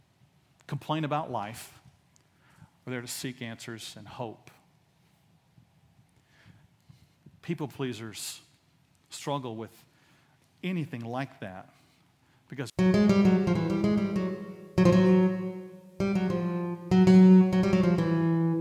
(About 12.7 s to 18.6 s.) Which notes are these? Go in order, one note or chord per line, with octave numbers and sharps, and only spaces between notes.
F#3
G#3
G3
F#3
F3
E3
G3
G#3
G3
F#3
F#3
F3
F#3
G3
F#3
F3
F#3
F#3
F#3
G3
F#3
F3
E3